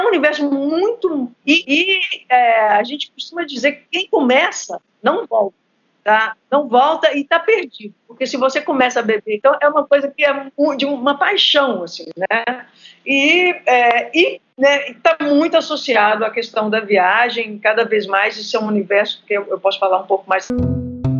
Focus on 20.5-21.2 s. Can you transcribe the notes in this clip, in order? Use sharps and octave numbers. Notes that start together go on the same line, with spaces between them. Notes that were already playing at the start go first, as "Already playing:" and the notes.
Already playing: B3
F2 C3
C3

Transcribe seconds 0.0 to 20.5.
um universo muito e, e é, a gente costuma dizer que quem começa não volta, tá? Não volta e está perdido, porque se você começa a beber, então é uma coisa que é de uma paixão assim, né? E é, e está né, muito associado à questão da viagem, cada vez mais isso é um universo que eu, eu posso falar um pouco mais